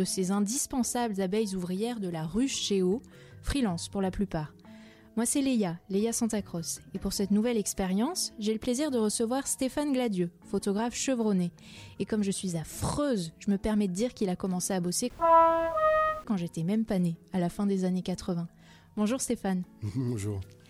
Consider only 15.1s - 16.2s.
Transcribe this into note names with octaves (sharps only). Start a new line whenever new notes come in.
E4
D#5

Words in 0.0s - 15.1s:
ces indispensables abeilles ouvrières de la ruche Géo, freelance pour la plupart. Moi, c'est Léa, Léa Santacross. Et pour cette nouvelle expérience, j'ai le plaisir de recevoir Stéphane Gladieux, photographe chevronné. Et comme je suis affreuse, je me permets de dire qu'il a commencé à bosser